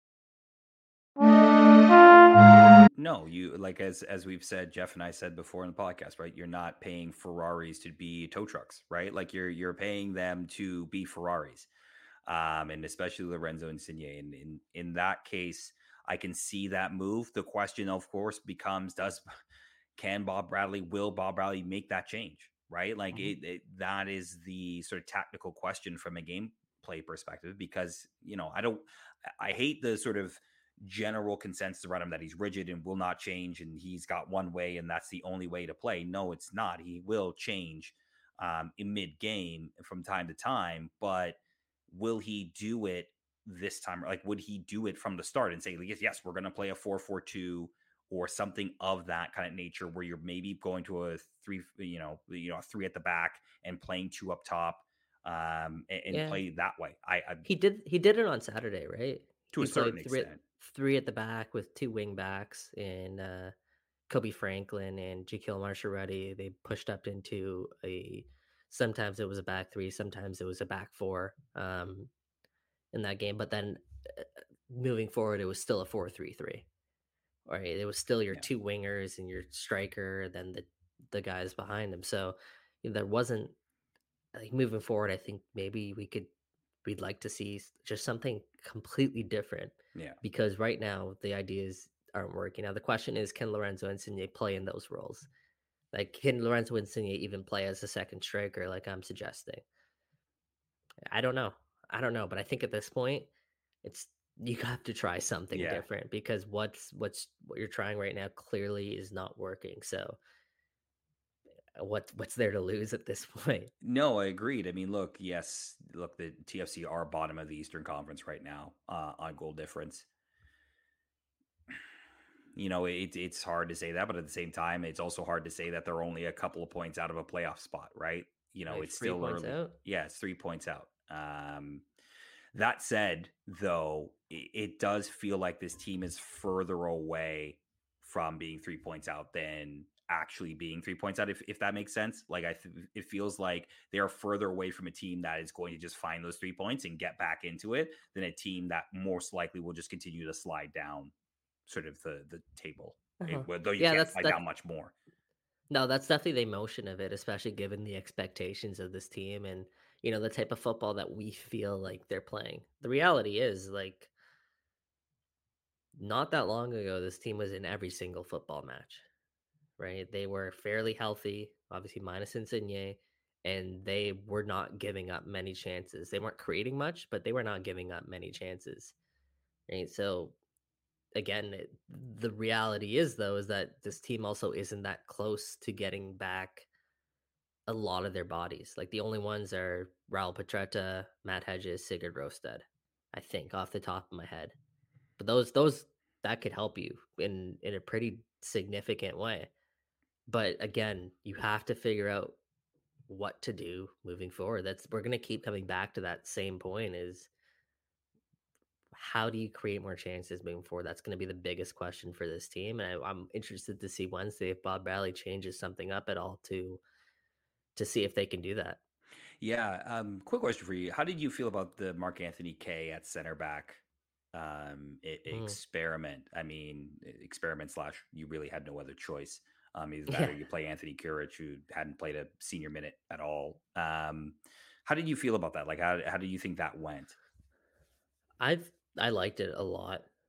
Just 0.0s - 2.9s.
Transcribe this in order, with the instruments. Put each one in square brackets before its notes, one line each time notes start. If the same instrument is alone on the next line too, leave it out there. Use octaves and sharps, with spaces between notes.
[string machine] A3 D#5 [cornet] D4
[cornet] F4
[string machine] A2 G#3 A#5 [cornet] F5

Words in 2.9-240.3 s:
No, you like as as we've said, Jeff and I said before in the podcast, right? You're not paying Ferraris to be tow trucks, right? Like you're you're paying them to be Ferraris, um, and especially Lorenzo Insigne. And in in that case, I can see that move. The question, of course, becomes: Does can Bob Bradley, will Bob Bradley make that change? Right, like mm-hmm. it, it, that is the sort of tactical question from a game play perspective because you know I don't I hate the sort of general consensus around him that he's rigid and will not change and he's got one way and that's the only way to play. No, it's not. He will change um, in mid game from time to time, but will he do it this time? Like, would he do it from the start and say, yes, yes, we're going to play a 4 4 2 or something of that kind of nature where you're maybe going to a three, you know, you know, a three at the back and playing two up top um, and, and yeah. play that way. I, I, he did he did it on Saturday, right? To he a certain three, extent. Three at the back with two wing backs and uh, Kobe Franklin and Jahkeele Marshall-Rutty. They pushed up into a sometimes it was a back three, sometimes it was a back four um, in that game. But then uh, moving forward, it was still a four three three. Right, it was still your yeah. two wingers and your striker, then the the guys behind him. So you know, there wasn't like moving forward. I think maybe we could we'd like to see just something completely different. Yeah, because right now the ideas aren't working. Now the question is, can Lorenzo Insigne play in those roles? Like, can Lorenzo Insigne even play as a second striker? Like I'm suggesting. I don't know. I don't know, but I think at this point, it's you have to try something yeah. different because what's what's what you're trying right now clearly is not working. So what what's there to lose at this point? No, I agreed. I mean, look, yes, look, the TFC are bottom of the Eastern Conference right now uh, on goal difference. You know, it, it's hard to say that, but at the same time, it's also hard to say that they're only a couple of points out of a playoff spot, right? You know, like it's still early. Out? Yeah, it's three points out. Um, that said, though, it, it does feel like this team is further away from being three points out than actually being three points out, if, if that makes sense. Like, I th- it feels like they are further away from a team that is going to just find those three points and get back into it than a team that most likely will just continue to slide down sort of the the table. Uh-huh. It, though you yeah, can't slide down much more. No, that's definitely the emotion of it, especially given the expectations of this team and you know the type of football that we feel like they're playing. The reality is like not that long ago this team was in every single football match. Right? They were fairly healthy, obviously minus Insigne, and they were not giving up many chances. They weren't creating much, but they were not giving up many chances. Right? So again, it, the reality is though is that this team also isn't that close to getting back a lot of their bodies. Like the only ones are Raul Petretta, Matt Hedges, Sigurd Rosted. I think off the top of my head. But those those that could help you in in a pretty significant way. But again, you have to figure out what to do moving forward. That's we're going to keep coming back to that same point is how do you create more chances moving forward? That's going to be the biggest question for this team. And I, am interested to see Wednesday if Bob Bradley changes something up at all to to see if they can do that. Yeah. Um, quick question for you: How did you feel about the Mark Anthony Kaye at center back um, mm. experiment? I mean, experiment slash you really had no other choice. Um, either that yeah. or you play Anthony Kuric, who hadn't played a senior minute at all. Um, how did you feel about that? Like, how how do you think that went? I've I liked it a lot,